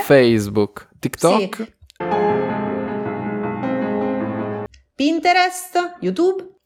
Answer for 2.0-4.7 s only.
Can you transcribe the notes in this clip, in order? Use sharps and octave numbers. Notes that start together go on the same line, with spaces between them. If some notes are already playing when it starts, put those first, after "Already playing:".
Already playing: D2 F3 A4 A5
G#3 G#4 G#5
C3
G#3
C3
G#3
B1
G#3
B1
C4
G#3
C4
A2
G#3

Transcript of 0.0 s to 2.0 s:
Facebook, TikTok. Sì.